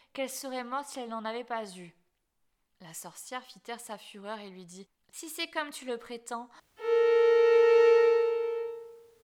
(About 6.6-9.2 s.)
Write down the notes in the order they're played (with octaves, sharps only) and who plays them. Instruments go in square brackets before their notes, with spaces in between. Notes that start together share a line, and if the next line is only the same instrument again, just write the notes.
[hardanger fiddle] A4 A#4